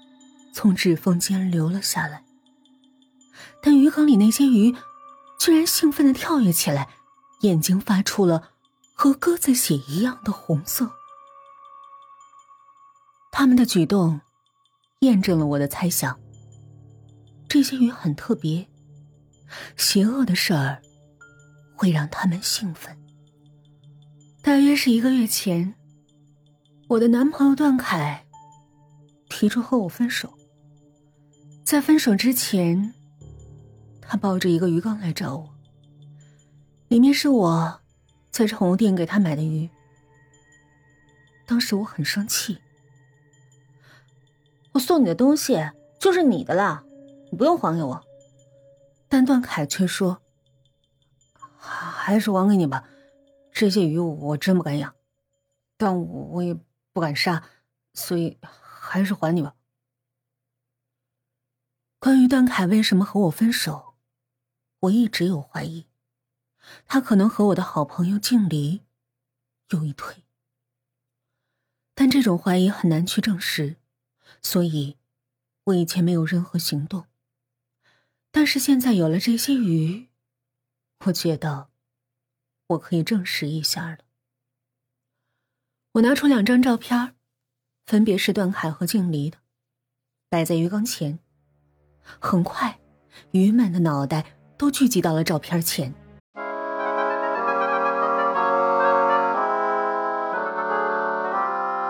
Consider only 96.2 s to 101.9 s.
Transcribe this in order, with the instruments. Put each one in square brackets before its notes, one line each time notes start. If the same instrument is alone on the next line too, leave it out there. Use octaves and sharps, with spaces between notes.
[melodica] G#3 C#4 E4 F5
G5
F#5
G5
A5
A#5
G3 A#3 C#4 A5
G#5
G5
G#5
G5
G#5
D#5
D5
F#3 A#3 C#4 C#5
C5
C#5
D5
G#3 C4 E4
F#3 A3 D4 B4
A4
A4
G#4
F#4
G3 C4 F4 G4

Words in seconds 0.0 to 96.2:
从指缝间流了下来，但鱼缸里那些鱼居然兴奋的跳跃起来，眼睛发出了和鸽子血一样的红色。他们的举动。验证了我的猜想。这些鱼很特别，邪恶的事儿会让他们兴奋。大约是一个月前，我的男朋友段凯提出和我分手。在分手之前，他抱着一个鱼缸来找我，里面是我在宠物店给他买的鱼。当时我很生气。我送你的东西就是你的了，你不用还给我。但段凯却说：“还是还给你吧，这些鱼我真不敢养，但我我也不敢杀，所以还是还你吧。”关于段凯为什么和我分手，我一直有怀疑，他可能和我的好朋友静离有一腿，但这种怀疑很难去证实。所以，我以前没有任何行动。但是现在有了这些鱼，我觉得我可以证实一下了。我拿出两张照片，分别是段凯和静离的，摆在鱼缸前。很快，鱼们的脑袋都聚集到了照片前，